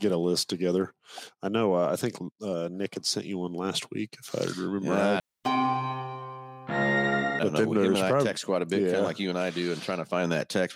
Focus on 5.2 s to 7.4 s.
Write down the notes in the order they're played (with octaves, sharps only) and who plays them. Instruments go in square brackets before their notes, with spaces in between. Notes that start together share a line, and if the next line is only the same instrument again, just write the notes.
[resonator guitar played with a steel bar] C3 G5
[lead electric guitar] C#2 [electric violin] F5 A#6